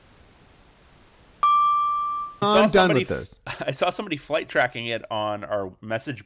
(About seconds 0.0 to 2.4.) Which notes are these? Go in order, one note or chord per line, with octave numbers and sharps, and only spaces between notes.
D6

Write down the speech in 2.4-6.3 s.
saw I'm done with this. I saw somebody flight tracking it on our message